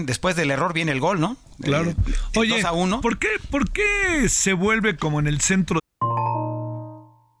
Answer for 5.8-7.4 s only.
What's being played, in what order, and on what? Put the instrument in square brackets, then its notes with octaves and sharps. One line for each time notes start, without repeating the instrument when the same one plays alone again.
[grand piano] A#2 [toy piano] C6
[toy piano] A#5
A5
A#5
[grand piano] D#4